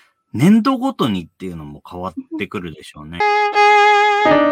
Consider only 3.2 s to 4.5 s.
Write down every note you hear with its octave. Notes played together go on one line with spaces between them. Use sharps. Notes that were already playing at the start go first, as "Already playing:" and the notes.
Already playing: G#4
G#4
D#4
D4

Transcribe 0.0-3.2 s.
年度ごとにっていうのも変わってくるでしょうね。